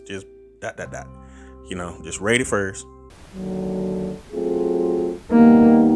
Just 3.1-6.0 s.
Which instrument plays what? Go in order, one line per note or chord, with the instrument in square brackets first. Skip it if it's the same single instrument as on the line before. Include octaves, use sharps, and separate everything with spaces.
[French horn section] D#2 D3 F#3
F#3 A3 C4 F4 G#4
[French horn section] D#2 D#3 G3 B3 D#4 [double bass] A#3